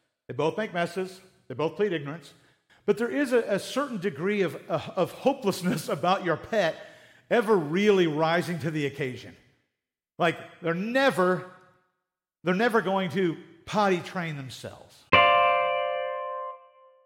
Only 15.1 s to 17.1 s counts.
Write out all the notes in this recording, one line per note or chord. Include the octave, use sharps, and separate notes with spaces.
C5 D5 F5